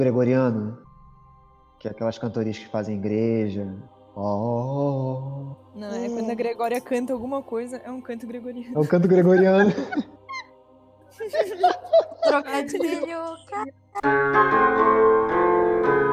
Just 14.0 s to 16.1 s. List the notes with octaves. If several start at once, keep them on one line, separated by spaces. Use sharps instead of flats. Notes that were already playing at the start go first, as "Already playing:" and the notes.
C#3 C#4
F#4 G#4 C5
A2 C4
A2 A3 C5
E3 F3
C#3 B3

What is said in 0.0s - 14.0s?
gregoriano, que é aquelas cantorias que fazem igreja. Oh, Não, é quando a Gregória canta alguma coisa, é um canto gregoriano. é o canto gregoriano. Trocadilho, cara.